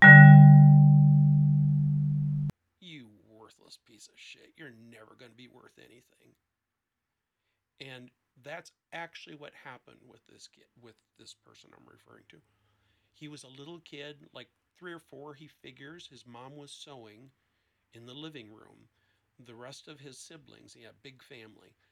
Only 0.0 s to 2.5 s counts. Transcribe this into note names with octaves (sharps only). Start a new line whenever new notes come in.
D3 G3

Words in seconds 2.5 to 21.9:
You worthless piece of shit. You're never going to be worth anything. And that's actually what happened with this kid, with this person I'm referring to. He was a little kid, like three or four, he figures. His mom was sewing in the living room. The rest of his siblings, he had a big family.